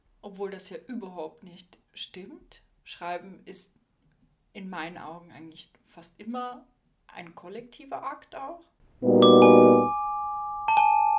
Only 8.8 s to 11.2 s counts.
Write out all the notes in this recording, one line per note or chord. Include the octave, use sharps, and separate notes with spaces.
A#2 G3 B3 D#4 F#4
D6
G#5
A5
G#5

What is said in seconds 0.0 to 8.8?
obwohl das ja überhaupt nicht stimmt. Schreiben ist in meinen Augen eigentlich fast immer ein kollektiver Akt auch,